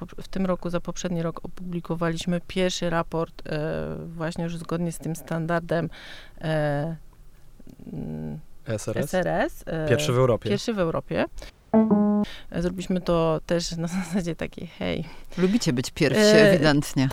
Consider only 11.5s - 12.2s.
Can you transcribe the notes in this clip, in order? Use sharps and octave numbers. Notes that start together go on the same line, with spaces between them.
A3
G#3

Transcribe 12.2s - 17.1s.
E, Zrobiliśmy to też na zasadzie takiej, hej, Lubicie być pierwsi, E, ewidentnie.